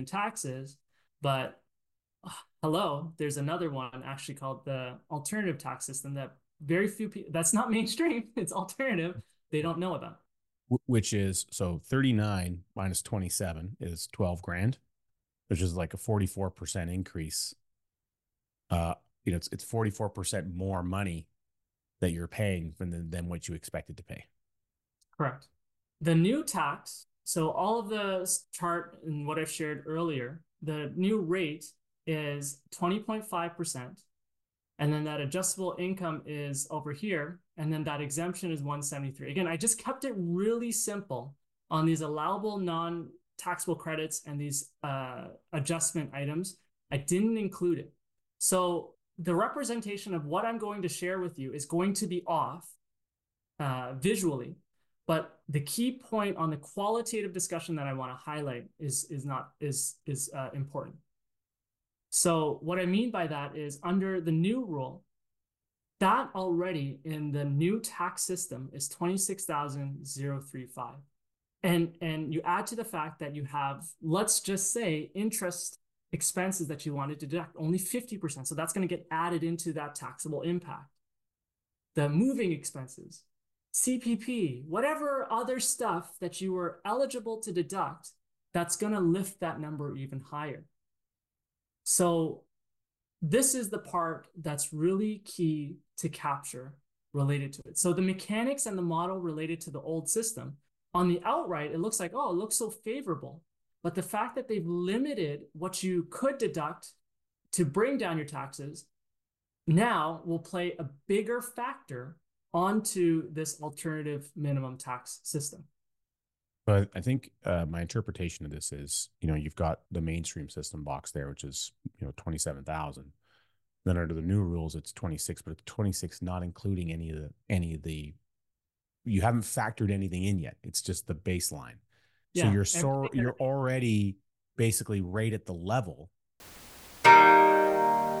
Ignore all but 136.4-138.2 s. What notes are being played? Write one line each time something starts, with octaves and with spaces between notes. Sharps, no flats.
D#3 G3 A#3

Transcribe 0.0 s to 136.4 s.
in taxes, but hello, there's another one actually called the alternative tax system that very few people, that's not mainstream, it's alternative, they don't know about. Which is so 39 minus 27 is 12 grand. which is like a 44% increase. Uh, you know, it's it's 44% more money that you're paying than than what you expected to pay. Correct. The new tax, so all of the chart and what I've shared earlier, the new rate is 20.5%. And then that adjustable income is over here. And then that exemption is 173. Again, I just kept it really simple on these allowable non taxable credits and these uh, adjustment items. I didn't include it. So the representation of what I'm going to share with you is going to be off uh, visually. But the key point on the qualitative discussion that I want to highlight is, is not is, is uh, important. So what I mean by that is under the new rule, that already in the new tax system is 26,035. And, and you add to the fact that you have, let's just say, interest expenses that you want to deduct, only 50%. So that's going to get added into that taxable impact. The moving expenses, CPP, whatever other stuff that you were eligible to deduct, that's going to lift that number even higher. So this is the part that's really key to capture related to it. So the mechanics and the model related to the old system, on the outright, it looks like, oh, it looks so favorable. But the fact that they've limited what you could deduct to bring down your taxes now will play a bigger factor onto this alternative minimum tax system. But I think uh, my interpretation of this is, you know, you've got the mainstream system box there, which is, you know, 27,000. Then under the new rules, it's 26, but it's 26 not including any of the, any of the, you haven't factored anything in yet. It's just the baseline. Yeah, so you're so, you're already basically right at the level